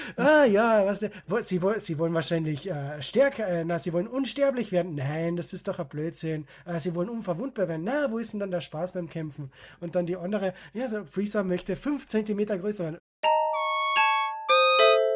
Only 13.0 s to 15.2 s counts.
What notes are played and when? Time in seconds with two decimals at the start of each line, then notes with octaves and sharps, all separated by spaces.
13.23 D#5 A5 A#5
13.54 C#6
13.96 A5 G#6 F7
14.49 C5 D#6
14.79 A4 C5 E5